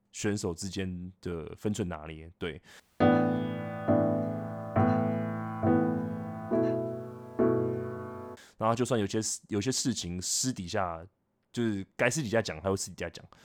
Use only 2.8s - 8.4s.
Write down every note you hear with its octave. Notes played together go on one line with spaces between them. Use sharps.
A2 E3 B3 D4
A2 E3 B3 D4
A2 E3 B3
A2 E3 B3
B2 A3 E4
B2 A3 E4